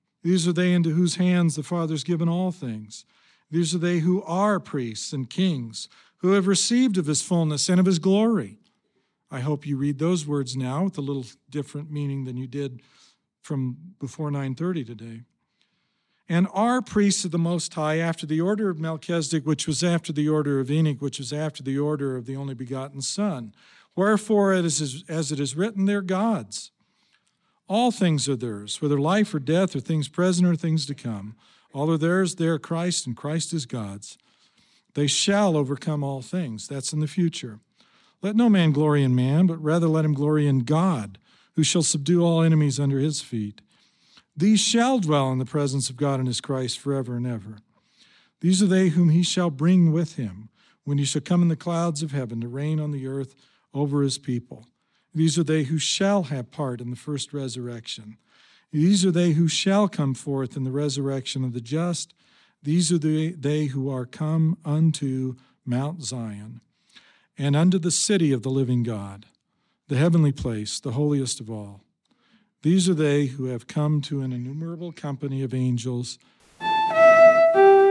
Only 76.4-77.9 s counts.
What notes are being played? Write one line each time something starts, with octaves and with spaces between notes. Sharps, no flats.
A5
E5
G4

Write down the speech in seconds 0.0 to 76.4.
These are they into whose hands the Father's given all things. These are they who are priests and kings, who have received of his fullness and of his glory. I hope you read those words now with a little different meaning than you did from before 9:30 today. And are priests of the Most High after the order of Melchizedek, which was after the order of Enoch, which was after the order of the only begotten Son. Wherefore, it is, as it is written, they're gods. All things are theirs, whether life or death or things present or things to come. All are theirs, they are Christ, and Christ is God's. They shall overcome all things. That's in the future. Let no man glory in man, but rather let him glory in God, who shall subdue all enemies under his feet. These shall dwell in the presence of God and his Christ forever and ever. These are they whom he shall bring with him when he shall come in the clouds of heaven to reign on the earth over his people. These are they who shall have part in the first resurrection. These are they who shall come forth in the resurrection of the just. These are the, they who are come unto Mount Zion and unto the city of the living God, the heavenly place, the holiest of all. These are they who have come to an innumerable company of angels,